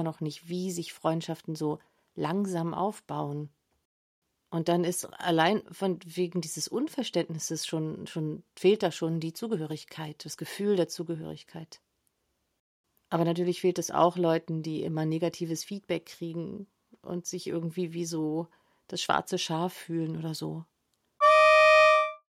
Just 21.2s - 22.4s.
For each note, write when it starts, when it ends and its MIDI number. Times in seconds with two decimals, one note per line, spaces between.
21.22 22.10 75
21.22 22.10 86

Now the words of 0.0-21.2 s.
noch nicht, wie sich Freundschaften so langsam aufbauen. Und dann ist allein von wegen dieses Unverständnisses schon, schon fehlt da schon die Zugehörigkeit, das Gefühl der Zugehörigkeit. Aber natürlich fehlt es auch Leuten, die immer negatives Feedback kriegen und sich irgendwie wie so das schwarze Schaf fühlen oder so.